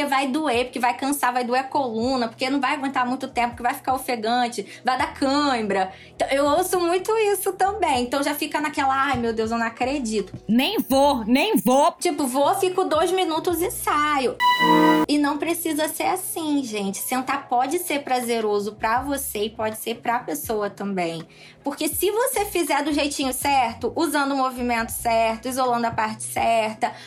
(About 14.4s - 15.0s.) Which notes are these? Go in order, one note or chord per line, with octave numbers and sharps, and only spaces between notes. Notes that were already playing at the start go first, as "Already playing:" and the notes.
Already playing: B5
F3 A#3 D#4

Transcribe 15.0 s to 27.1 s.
E não precisa ser assim gente. Sentar pode ser prazeroso para você e pode ser para a pessoa também. Porque se você fizer do jeitinho certo, usando o movimento certo, isolando a parte certa,